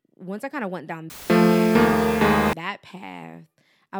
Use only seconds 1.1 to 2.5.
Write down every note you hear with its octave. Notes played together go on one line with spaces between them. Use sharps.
F3 A3
D#2 A#3
D#2 G#3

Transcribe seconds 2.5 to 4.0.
that path, I